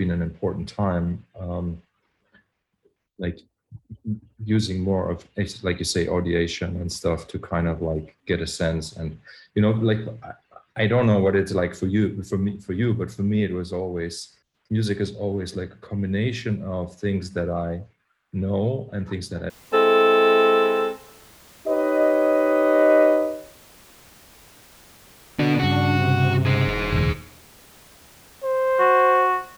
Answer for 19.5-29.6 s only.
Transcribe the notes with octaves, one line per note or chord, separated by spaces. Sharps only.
G#3 C4 E4 A4
D#4 G4 B4 C#5 D#5
D3 B3 D4 F#4
G2 C#3 F#4
C3
G#4 C5
E1
F1 A#1 D#2
C5
F#4